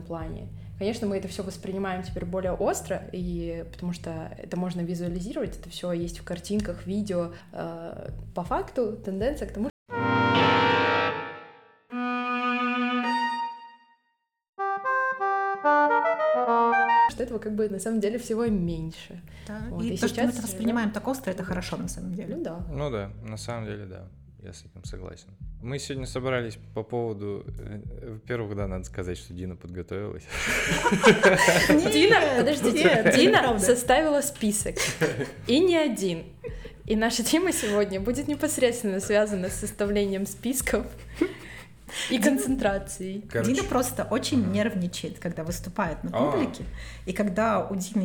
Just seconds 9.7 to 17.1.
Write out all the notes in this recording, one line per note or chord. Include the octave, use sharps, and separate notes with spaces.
G2 A#2 C4 A#4
E3 A4
B3
A#5
G4
C5
G4
D4
A#4
E5
D#5
B3
A#3
G5
A#5